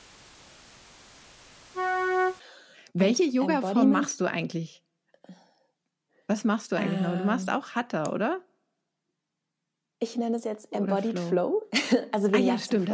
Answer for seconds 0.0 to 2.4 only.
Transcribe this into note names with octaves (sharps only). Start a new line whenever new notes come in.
F#4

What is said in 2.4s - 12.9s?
Welche Yoga-Form machst du eigentlich? Was machst du eigentlich ähm, noch? Du machst auch Hatha, oder? Ich nenne es jetzt Embodied Flow. Flow. also ah, ja, stimmt, Flow.